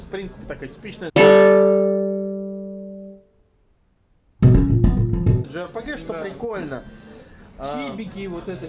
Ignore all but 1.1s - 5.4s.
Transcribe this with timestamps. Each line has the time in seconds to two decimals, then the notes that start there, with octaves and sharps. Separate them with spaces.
1.16 G3 A4
4.42 B2
4.54 C#4
4.70 A#2
4.84 B3
4.97 A#2
5.13 F3
5.26 B2